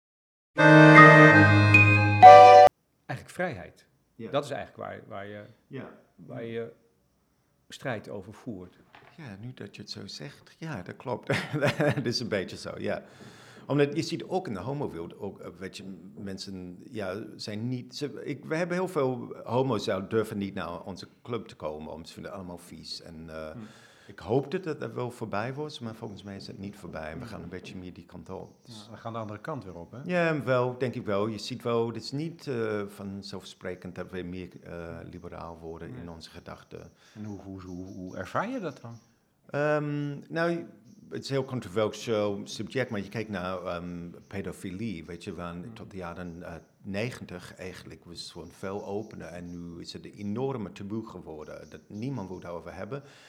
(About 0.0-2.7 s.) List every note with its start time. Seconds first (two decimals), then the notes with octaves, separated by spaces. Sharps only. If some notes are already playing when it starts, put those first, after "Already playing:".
0.58 D#3 A3 D4 D#4 C5
0.95 D#6 A#6 C7
1.34 G#2 C5 G#5
1.74 D#7
2.23 G4 B4 D5 F#5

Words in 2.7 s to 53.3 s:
eigenlijk vrijheid. Ja. Dat is eigenlijk waar, waar, je, Ja. waar je strijd over voert. Ja, nu dat je het zo zegt, ja, dat klopt. dat is een beetje zo, ja. Omdat je ziet ook in de homo-wereld, ook, eh, weet je, mensen ja, zijn niet... Ze, ik, we hebben heel veel homo's die durven niet naar onze club te komen, omdat ze vinden het allemaal vies. En eh, ik hoopte dat dat wel voorbij was, maar volgens mij is het niet voorbij. En we gaan een beetje meer die kant op. Dus- We gaan de andere kant weer op, hè? ja, wel, denk ik wel. Je ziet wel, het is niet eh, vanzelfsprekend dat we meer eh, liberaal worden in onze gedachten. En hoe, hoe, hoe, hoe ervaar je dat dan? Ehm, nou, het is een heel controversieel subject, maar je kijkt naar ehm, pedofilie, weet je, van tot de jaren eh, negentig eigenlijk was het gewoon veel opener en nu is het een enorme taboe geworden, dat niemand wil daarover hebben.